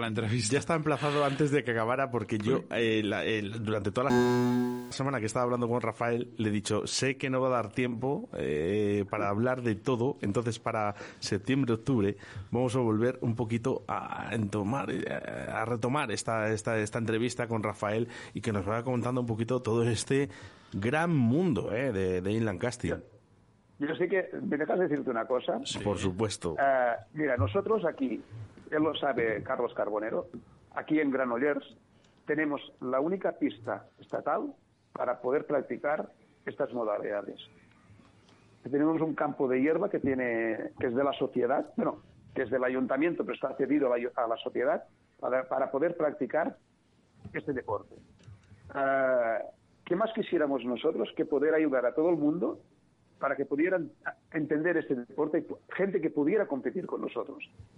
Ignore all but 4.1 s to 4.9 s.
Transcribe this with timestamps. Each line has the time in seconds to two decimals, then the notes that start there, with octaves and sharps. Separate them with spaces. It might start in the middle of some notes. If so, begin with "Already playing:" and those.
Already playing: B2